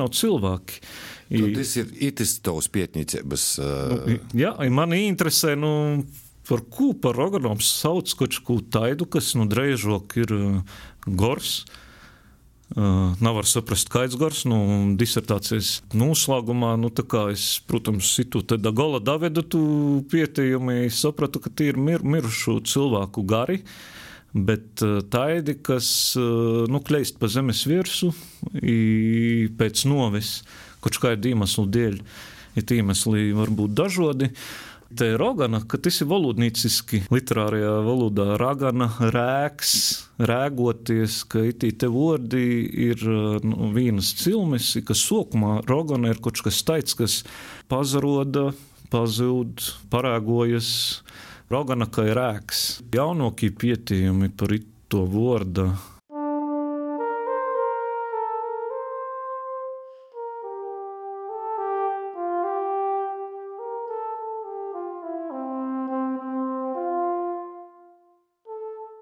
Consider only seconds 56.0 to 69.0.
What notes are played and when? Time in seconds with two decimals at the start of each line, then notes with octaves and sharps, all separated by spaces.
56.12 D4
56.41 D4
56.98 A#4
57.27 C5
57.56 A#4
58.13 A4
58.42 A#4
58.70 C5
60.14 A#4
60.43 G4
61.29 A4
61.58 G4
62.15 F4
62.44 G4
63.30 G4
63.59 A#4
63.88 A4
64.16 A4
64.45 G4
64.74 F4
65.02 E4
65.31 C4
65.89 C4
66.18 C4
66.75 F4
68.47 A4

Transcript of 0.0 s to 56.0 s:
nav cilvēki. I, tas ir itis tavs pietnīcības. Uh... Nu, jā, mani interesē, nu, par ko par raganām sauc kaut ko taidu, kas, nu, dreižok ir uh, gors. Uh, nav var saprast, kāds gars. Nu, disertācijas noslēgumā, nu, es, protams, situ te Dagola Davida pieteikumi, sapratu, ka tie ir mir, mirušu cilvēku gari. Bet taidi, kas nu, kleist pa zemes virsmu, pēc novis, kaut kādu iemeslu dēļ, ir iemesli var būt dažādi. Te ir rogana, ka tas ir valodnīciski, literārajā valodā ragana, rēks, rēgoties, ka itī te vārdi ir nu, vienas cilmes, ka sokumā rogana ir kaut kas tāds, kas pazaroda, pazūd, parēgojas. Rogana kā ir rēks. Jaunākie pietījumi par to vārdu